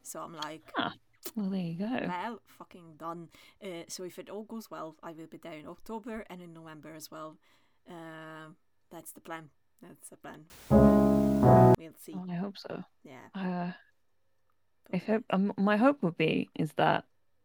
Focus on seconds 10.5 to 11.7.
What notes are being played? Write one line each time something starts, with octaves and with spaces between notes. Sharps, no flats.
C#2 C#3 G#3 E4 C#5
B2 F#3 B3 E4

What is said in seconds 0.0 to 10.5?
So I'm like, Ah, well, there you go. well, fucking done. Uh, so if it all goes well, I will be there in October and in November as well. Um that's the plan. That's the plan.